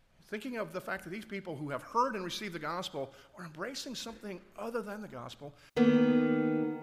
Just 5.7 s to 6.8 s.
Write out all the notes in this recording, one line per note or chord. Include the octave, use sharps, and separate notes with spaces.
D#3 A#3 B3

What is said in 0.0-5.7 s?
Thinking of the fact that these people who have heard and received the gospel are embracing something other than the gospel.